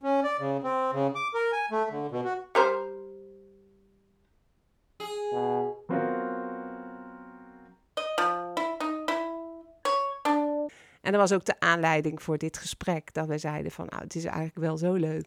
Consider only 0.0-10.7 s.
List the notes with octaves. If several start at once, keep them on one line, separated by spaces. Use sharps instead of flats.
C#4
D5
C#3
C4
C#3
D6
A#4
G#5
A3
D3
B2
F#4
G3 A#4 C5
G#4
B2
F#3 B3 C4 F4 F#4 A#4
D#5
F3
E4
D#4
E4
C#5
D4